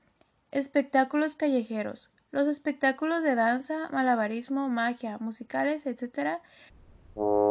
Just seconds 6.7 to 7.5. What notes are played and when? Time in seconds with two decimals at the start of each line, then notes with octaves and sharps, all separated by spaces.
7.18 G#2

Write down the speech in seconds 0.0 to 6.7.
Espectáculos callejeros. Los espectáculos de danza, malabarismo, magia, musicales, etc.,